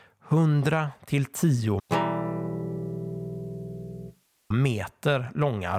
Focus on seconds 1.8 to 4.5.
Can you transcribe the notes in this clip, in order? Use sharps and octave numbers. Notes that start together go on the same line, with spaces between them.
B1 E3 G3 A#5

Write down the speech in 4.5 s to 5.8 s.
meter långa